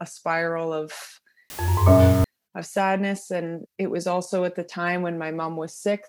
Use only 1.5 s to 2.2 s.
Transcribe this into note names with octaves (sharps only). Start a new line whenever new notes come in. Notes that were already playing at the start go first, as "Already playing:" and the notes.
F2
F#2
G#2
F#2 A#2